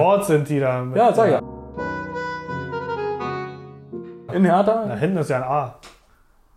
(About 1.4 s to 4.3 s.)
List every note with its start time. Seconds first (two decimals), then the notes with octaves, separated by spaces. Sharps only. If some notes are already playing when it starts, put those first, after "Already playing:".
Already playing: C#2 B2 A#3
1.77 F#2 D#3 F#3 C#4 B4
2.13 B4
2.48 F2 C#3 F#3 B4
2.72 A#4
2.80 B4
2.88 A#4
2.97 G#4
3.19 C#3 F3 G#3 B3 F#4
3.91 F3 A#3 F4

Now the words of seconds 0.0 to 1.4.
Wort sind die da. Ja, sag ich ja.